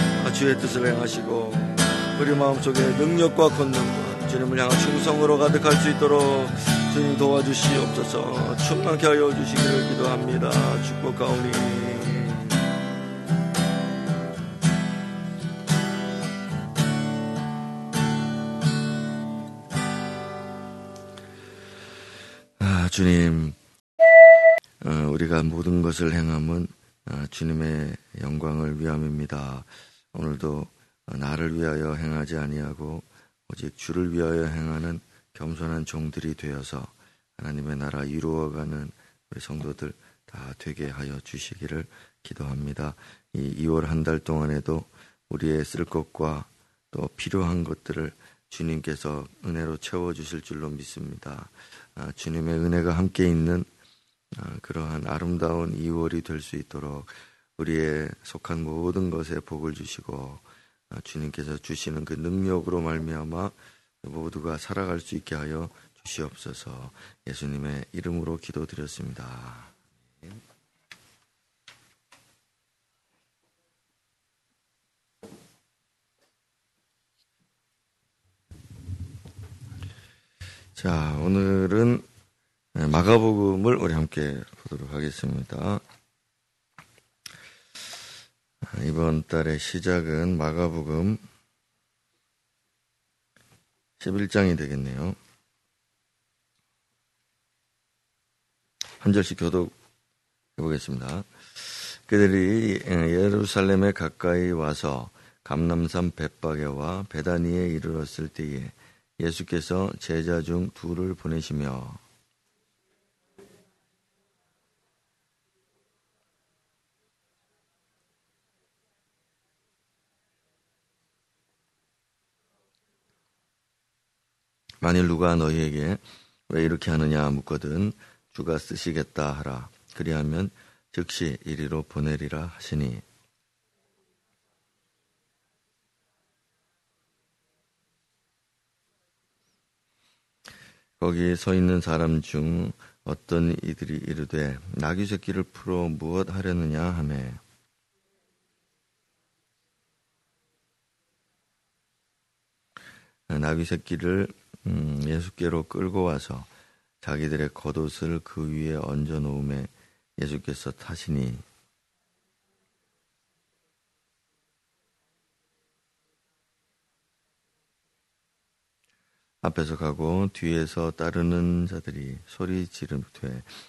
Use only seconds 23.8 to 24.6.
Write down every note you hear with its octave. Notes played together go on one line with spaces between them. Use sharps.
E5